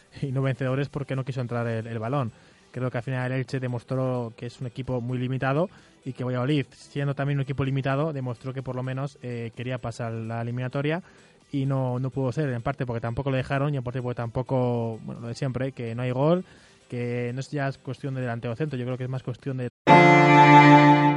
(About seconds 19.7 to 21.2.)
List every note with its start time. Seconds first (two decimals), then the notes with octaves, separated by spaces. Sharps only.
19.87 D3 F3 C#4 D4 F4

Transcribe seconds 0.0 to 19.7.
y no vencedores porque no quiso entrar el, balón. Creo que al final el Elche demostró que es un equipo muy limitado y que Valladolid, siendo también un equipo limitado, demostró que por lo menos quería pasar la eliminatoria y no, no pudo ser, en parte porque tampoco lo dejaron y en parte porque tampoco, bueno, lo de siempre, que no hay gol, que no es ya cuestión de delantero centro, yo creo que es más cuestión de